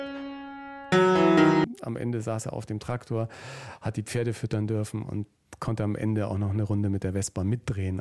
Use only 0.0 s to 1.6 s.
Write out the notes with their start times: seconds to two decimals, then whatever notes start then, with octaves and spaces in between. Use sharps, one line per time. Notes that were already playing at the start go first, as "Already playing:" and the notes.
Already playing: C#4
0.92 F#3
1.15 E3
1.37 D#3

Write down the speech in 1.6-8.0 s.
Am Ende saß er auf dem Traktor, hat die Pferde füttern dürfen und konnte am Ende auch noch eine Runde mit der Vespa mitdrehen.